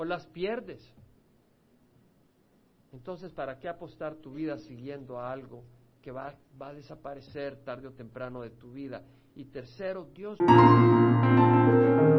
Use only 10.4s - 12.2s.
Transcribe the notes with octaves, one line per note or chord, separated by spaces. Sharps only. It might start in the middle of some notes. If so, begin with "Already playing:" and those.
Already playing: F3
A#2 A#5
A#2 C6
A#2
A#2
A#2
C4
C4 A5
C4
A#3
C#4
D#3